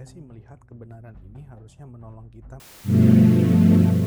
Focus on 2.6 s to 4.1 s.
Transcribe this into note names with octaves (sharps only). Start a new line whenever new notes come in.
G2 B2 F3 A3